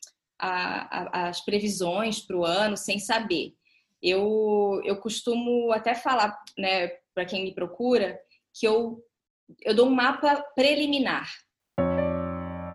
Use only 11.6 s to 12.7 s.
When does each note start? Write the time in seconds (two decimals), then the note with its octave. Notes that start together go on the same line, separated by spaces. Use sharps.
11.78 F2 C#5
11.98 D5